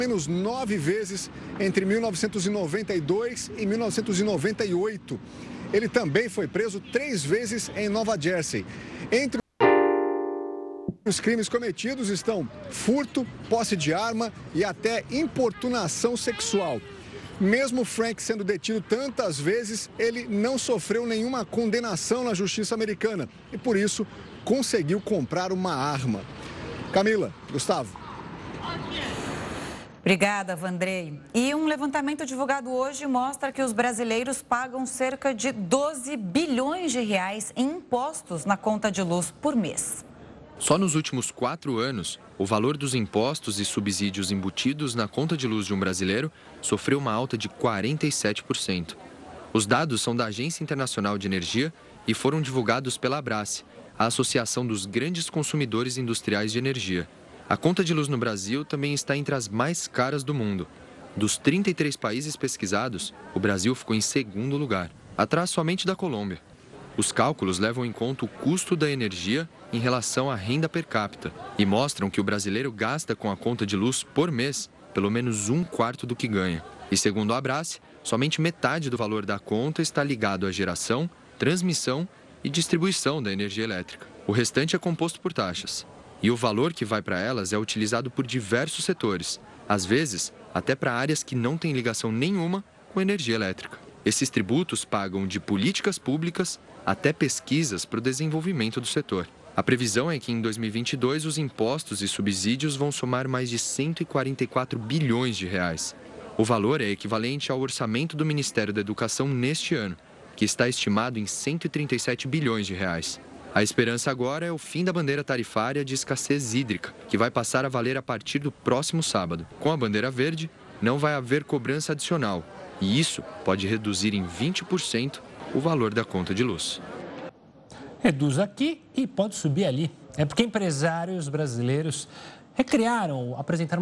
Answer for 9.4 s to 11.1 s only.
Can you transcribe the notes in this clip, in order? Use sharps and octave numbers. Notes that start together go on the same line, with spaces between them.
D4 F4 G4 G#4 A#4